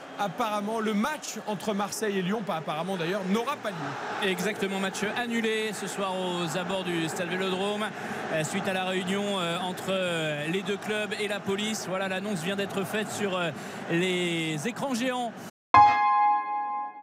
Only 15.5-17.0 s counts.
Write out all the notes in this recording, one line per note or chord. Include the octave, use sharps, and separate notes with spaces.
G#5 C6